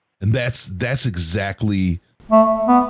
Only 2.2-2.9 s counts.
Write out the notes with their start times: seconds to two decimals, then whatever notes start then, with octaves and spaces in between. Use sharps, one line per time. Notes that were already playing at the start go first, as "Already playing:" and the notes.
2.31 A3
2.68 B3